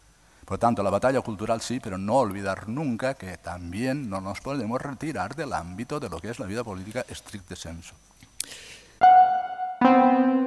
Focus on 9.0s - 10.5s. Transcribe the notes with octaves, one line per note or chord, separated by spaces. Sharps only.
F5 F#5
B3 C4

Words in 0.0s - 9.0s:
Por tanto, la batalla cultural sí, pero no olvidar nunca que también no nos podemos retirar del ámbito de lo que es la vida política estricto senso.